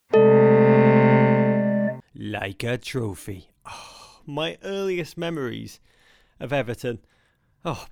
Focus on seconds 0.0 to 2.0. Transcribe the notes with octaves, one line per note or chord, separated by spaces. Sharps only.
C3 G#3 A3 A4 D5